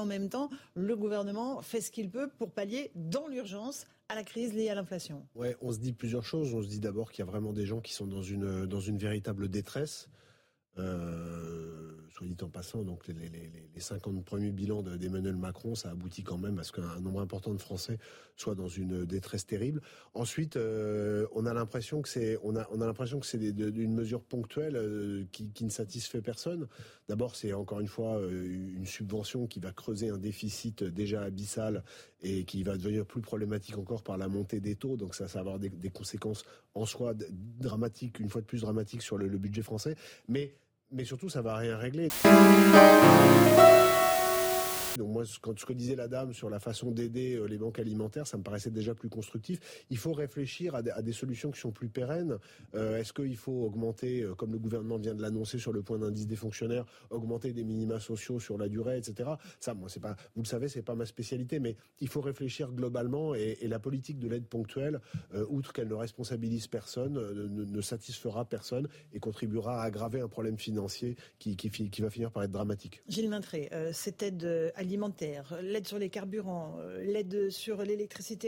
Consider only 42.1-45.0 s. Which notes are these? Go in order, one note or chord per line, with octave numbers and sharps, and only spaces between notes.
G3 G#3 E4 G#4
D#4 G#4 D5 G5 C6
A2 C#3 F3
D#5
F#4 E5 E6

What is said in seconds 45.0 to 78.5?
Donc moi, ce que disait la dame sur la façon d'aider euh, les banques alimentaires, ça me paraissait déjà plus constructif. Il faut réfléchir à des, solutions qui sont plus pérennes. Euh, est-ce qu'il faut augmenter, euh, comme le gouvernement vient de l'annoncer sur le point d'indice des fonctionnaires, augmenter des minima sociaux sur la durée, etc. Ça, moi, c'est pas, vous le savez, c'est pas ma spécialité, mais il faut réfléchir globalement et, la politique de l'aide ponctuelle, outre qu'elle ne responsabilise personne, ne, satisfera personne et contribuera à aggraver un problème financier qui, qui, va finir par être dramatique. Gilles Maintré, euh, cette aide euh, alimentaire, l'aide sur les carburants, euh, l'aide sur l'électricité